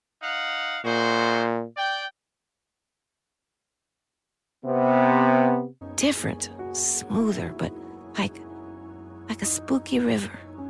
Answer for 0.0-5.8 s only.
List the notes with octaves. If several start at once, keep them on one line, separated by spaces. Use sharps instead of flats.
D#4 F5 F#5
A#2 G#3 F#4 C5
D5 G5
C3 B3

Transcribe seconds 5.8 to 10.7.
different, smoother, but like like a spooky river